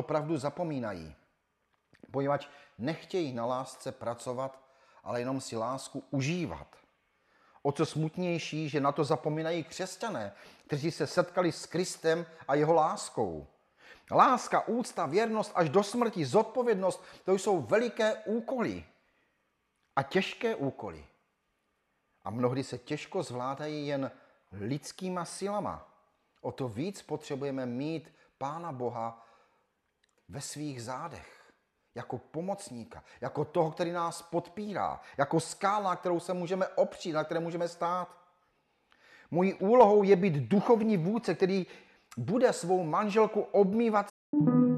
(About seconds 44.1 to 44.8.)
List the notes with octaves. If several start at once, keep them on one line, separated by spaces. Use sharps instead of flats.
D4
D#3
B3